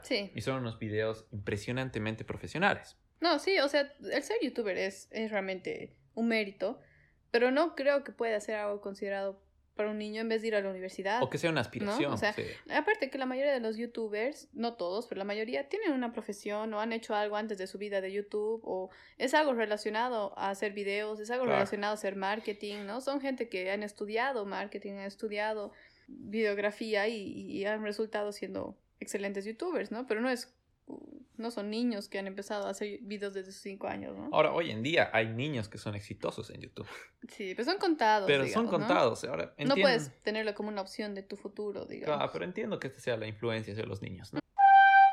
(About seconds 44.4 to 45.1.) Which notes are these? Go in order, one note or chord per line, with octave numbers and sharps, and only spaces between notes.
G5